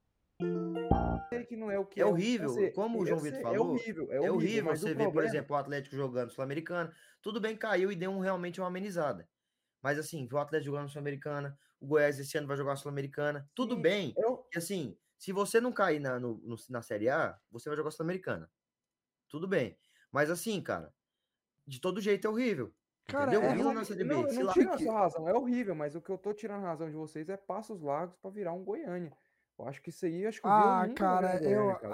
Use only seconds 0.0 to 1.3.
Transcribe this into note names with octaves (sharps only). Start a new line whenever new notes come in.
F3 F4 A4
E4
A#4 F5
A#1 D#2 G5 F6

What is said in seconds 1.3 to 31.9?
Eu sei que não é o que é. É horrível, como o João Vitor é falou. É horrível, é horrível, é horrível você ver, por exemplo, o Atlético jogando Sul-Americana. Tudo bem, caiu e deu um, realmente uma amenizada. Mas assim, o Atlético jogando Sul-Americana, o Goiás esse ano vai jogar Sul-Americana. Tudo Sim, bem. Eu... E assim, se você não cair na, no, no, na Série A, você vai jogar Sul-Americana. Tudo bem. Mas assim, cara, de todo jeito é horrível. Cara, Entendeu? É, não, não, não tira a sua razão, é horrível, mas o que eu tô tirando a razão de vocês é passos largos para virar um Goiânia. Eu acho que isso aí, acho que o ah, cara, Goiânia, eu, cara.